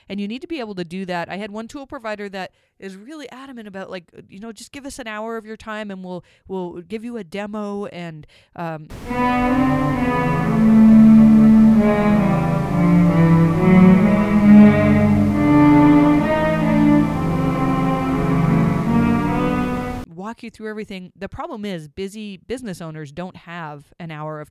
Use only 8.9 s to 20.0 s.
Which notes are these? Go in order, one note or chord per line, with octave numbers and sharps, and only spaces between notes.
G2 D3 B3
C4
F2 C#3 E3 B3
A3
F#2 D3
A3
E2 C#3 E3 G#3
G3
G2 D3 F3
E3
A2 E3 F#3
G#3
G2 D3 G#3
E2 C#3 E3 D4
A2 E3 D#4
D4
F#2 C#3 E3 C4
F#2 C#3 E3
A3
F#2 D3 A#3
B3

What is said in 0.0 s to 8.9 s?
And you need to be able to do that. I had one tool provider that is really adamant about like you know just give us an hour of your time and we'll we'll give you a demo and um,